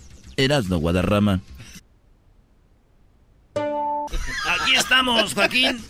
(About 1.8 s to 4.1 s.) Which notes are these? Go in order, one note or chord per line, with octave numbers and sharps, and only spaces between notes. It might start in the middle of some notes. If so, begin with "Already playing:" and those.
D4